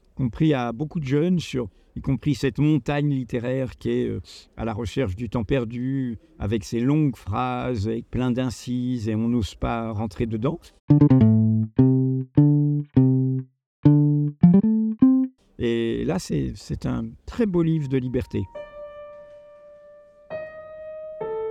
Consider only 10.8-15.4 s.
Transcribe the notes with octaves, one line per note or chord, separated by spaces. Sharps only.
D3
D3
C3
A2
C3
D3
C3
D3
F3
G3
A3
C4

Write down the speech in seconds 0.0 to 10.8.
compris à beaucoup de jeunes, sur, y compris cette montagne littéraire qui est euh, à la recherche du temps perdu, avec ses longues phrases, avec plein d'incises, et on n'ose pas rentrer dedans.